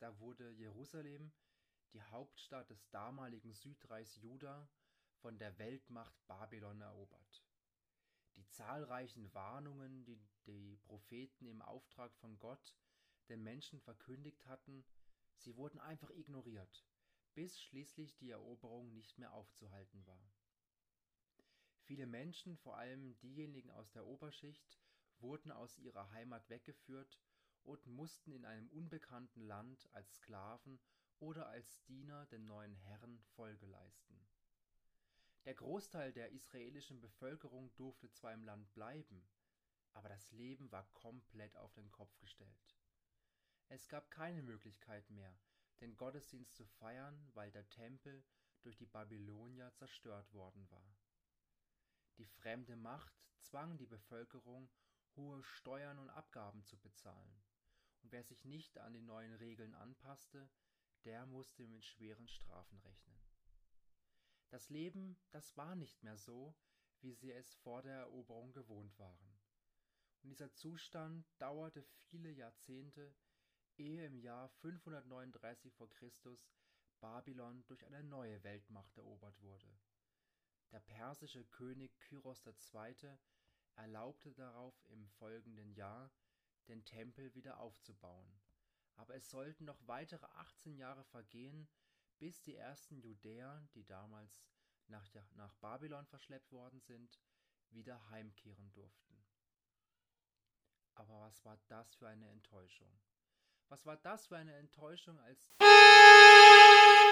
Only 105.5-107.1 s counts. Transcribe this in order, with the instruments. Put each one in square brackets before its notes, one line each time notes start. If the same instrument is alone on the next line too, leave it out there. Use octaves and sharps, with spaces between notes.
[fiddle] G#4 A4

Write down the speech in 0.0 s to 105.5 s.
da wurde Jerusalem, die Hauptstadt des damaligen Südreichs Juda, von der Weltmacht Babylon erobert. Die zahlreichen Warnungen, die die Propheten im Auftrag von Gott den Menschen verkündigt hatten, sie wurden einfach ignoriert, bis schließlich die Eroberung nicht mehr aufzuhalten war. Viele Menschen, vor allem diejenigen aus der Oberschicht, wurden aus ihrer Heimat weggeführt und mussten in einem unbekannten Land als Sklaven oder als Diener den neuen Herren Folge leisten. Der Großteil der israelischen Bevölkerung durfte zwar im Land bleiben, aber das Leben war komplett auf den Kopf gestellt. Es gab keine Möglichkeit mehr, den Gottesdienst zu feiern, weil der Tempel durch die Babylonier zerstört worden war. Die fremde Macht zwang die Bevölkerung hohe Steuern und Abgaben zu bezahlen, und wer sich nicht an die neuen Regeln anpasste, der musste mit schweren Strafen rechnen. Das Leben, das war nicht mehr so, wie sie es vor der Eroberung gewohnt waren. Und dieser Zustand dauerte viele Jahrzehnte, ehe im Jahr 539 vor Christus Babylon durch eine neue Weltmacht erobert wurde. Der persische König Kyros II erlaubte darauf im folgenden Jahr, den Tempel wieder aufzubauen. Aber es sollten noch weitere 18 Jahre vergehen, bis die ersten Judäer, die damals nach, nach Babylon verschleppt worden sind, wieder heimkehren durften. Aber was war das für eine Enttäuschung? Was war das für eine Enttäuschung, als